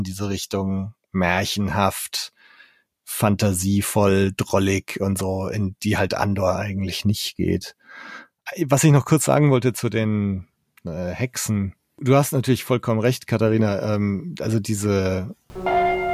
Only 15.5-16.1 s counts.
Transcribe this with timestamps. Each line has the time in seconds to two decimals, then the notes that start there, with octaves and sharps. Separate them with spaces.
15.55 F#3
15.66 F5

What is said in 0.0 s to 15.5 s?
diese Richtung märchenhaft, fantasievoll, drollig und so, in die halt Andor eigentlich nicht geht. Was ich noch kurz sagen wollte zu den äh, Hexen. Du hast natürlich vollkommen recht, Katharina. Ähm, also diese